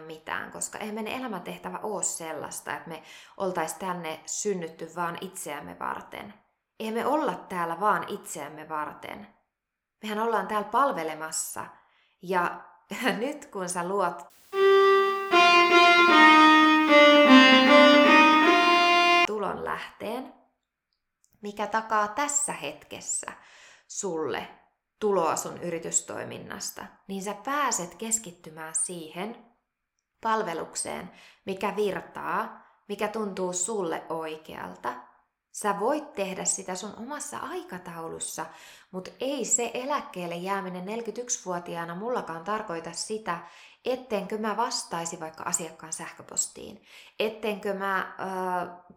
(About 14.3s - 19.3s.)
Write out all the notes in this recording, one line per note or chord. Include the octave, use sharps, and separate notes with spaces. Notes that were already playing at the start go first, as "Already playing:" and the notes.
G4
F4
F4
D#4
D4
C4
D4
D#4
F4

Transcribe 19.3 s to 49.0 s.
tulon lähteen, mikä takaa tässä hetkessä sulle tuloa sun yritystoiminnasta, niin sä pääset keskittymään siihen palvelukseen, mikä virtaa, mikä tuntuu sulle oikealta. Sä voit tehdä sitä sun omassa aikataulussa, mutta ei se eläkkeelle jääminen 41-vuotiaana mullakaan tarkoita sitä, ettenkö mä vastaisi vaikka asiakkaan sähköpostiin, ettenkö mä ö,